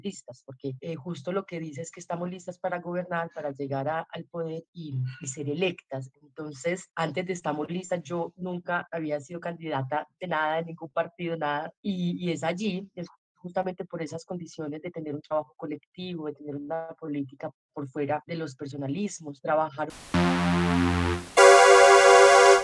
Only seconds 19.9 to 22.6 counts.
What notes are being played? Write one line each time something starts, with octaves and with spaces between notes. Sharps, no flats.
F2
G4 B4 C#5 F5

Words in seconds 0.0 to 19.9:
Listas, porque eh, justo lo que dice es que estamos listas para gobernar, para llegar al poder y, y, ser electas. Entonces, antes de Estamos Listas, yo nunca había sido candidata de nada, de ningún partido, nada. Y, y es allí, justamente por esas condiciones de tener un trabajo colectivo, de tener una política por fuera de los personalismos, trabajar